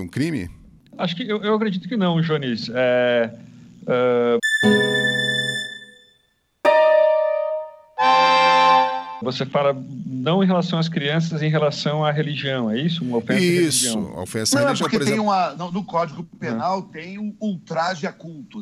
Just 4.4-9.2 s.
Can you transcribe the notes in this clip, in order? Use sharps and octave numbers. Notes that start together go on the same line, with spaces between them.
A6
C3 G#3 B3
D5 D#5 A#5
C5 G5 A5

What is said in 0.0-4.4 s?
um crime? Acho que eu, eu acredito que não, Jonis. É, uh,